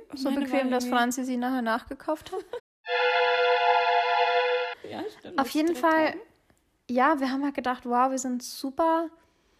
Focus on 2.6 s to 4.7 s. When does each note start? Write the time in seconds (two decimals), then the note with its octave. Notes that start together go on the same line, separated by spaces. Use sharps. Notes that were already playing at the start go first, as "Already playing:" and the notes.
2.83 B4 F5 G#5 A5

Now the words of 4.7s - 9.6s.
ja, stimmt. Auf jeden Fall haben ja, wir haben halt gedacht, wow, wir sind super